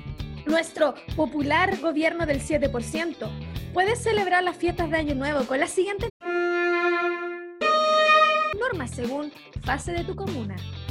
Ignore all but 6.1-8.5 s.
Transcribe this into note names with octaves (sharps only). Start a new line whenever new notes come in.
F4
D#5